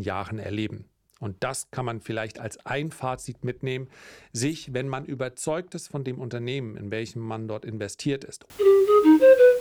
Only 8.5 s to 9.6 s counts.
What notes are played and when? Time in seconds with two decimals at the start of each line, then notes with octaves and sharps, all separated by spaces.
8.59 G#4
8.64 G4
8.86 G#4
9.03 D#4
9.21 C5
9.38 B4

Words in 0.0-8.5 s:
Jahren erleben. Und das kann man vielleicht als ein Fazit mitnehmen, sich, wenn man überzeugt ist von dem Unternehmen, in welchem man dort investiert ist